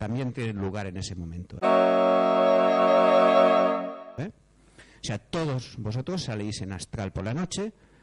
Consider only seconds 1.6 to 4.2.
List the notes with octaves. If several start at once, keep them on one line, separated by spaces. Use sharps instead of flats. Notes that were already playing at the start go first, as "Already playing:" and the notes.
F#3 A#3 C#4 C#5 D#5 E5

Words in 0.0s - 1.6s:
También tienen lugar en ese momento.